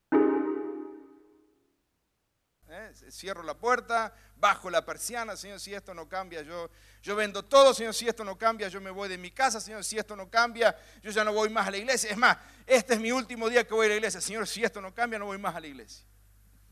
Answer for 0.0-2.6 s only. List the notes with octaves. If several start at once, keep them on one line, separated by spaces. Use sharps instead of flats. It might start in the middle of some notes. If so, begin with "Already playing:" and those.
C#4 D#4 F4 G4 G#4